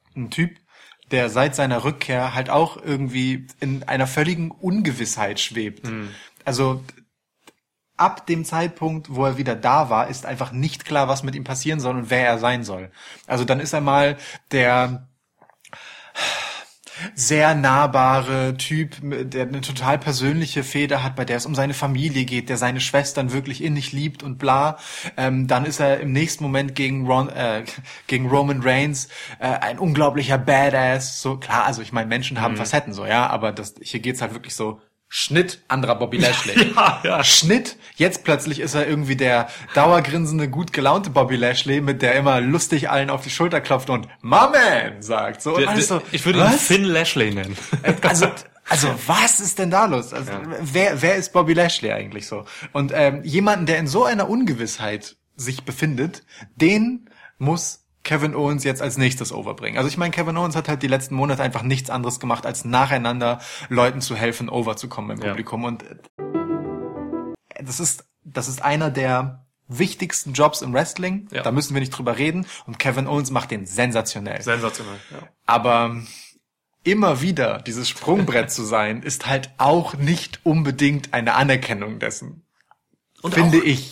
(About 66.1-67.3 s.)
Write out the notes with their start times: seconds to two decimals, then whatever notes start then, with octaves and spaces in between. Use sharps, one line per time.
66.18 D3 B3 G4
66.34 G2 E4
66.49 D3 B3 E4
66.65 E2 G4
66.81 B2 B3
66.96 E2 D4
67.12 B3 E4
67.17 B2